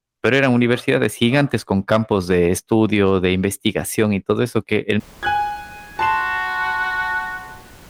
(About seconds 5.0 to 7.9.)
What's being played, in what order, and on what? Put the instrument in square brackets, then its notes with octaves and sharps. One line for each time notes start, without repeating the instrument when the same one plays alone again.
[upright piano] G#5 F#6 G#6
[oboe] F#4 [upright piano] A5 C6 E7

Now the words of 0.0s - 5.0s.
pero eran universidades gigantes con campos de estudio, de investigación y todo eso que el